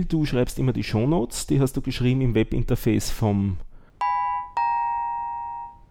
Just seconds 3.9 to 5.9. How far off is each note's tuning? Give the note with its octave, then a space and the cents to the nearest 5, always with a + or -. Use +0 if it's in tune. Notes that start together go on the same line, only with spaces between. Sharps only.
G#5 -15 B5 +0
G5 +45 A#5 +15